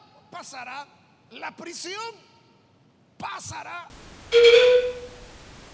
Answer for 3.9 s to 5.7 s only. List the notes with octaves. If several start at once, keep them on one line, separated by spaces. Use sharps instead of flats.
A#4
A#4
B4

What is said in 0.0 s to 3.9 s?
pasará, la prisión pasará,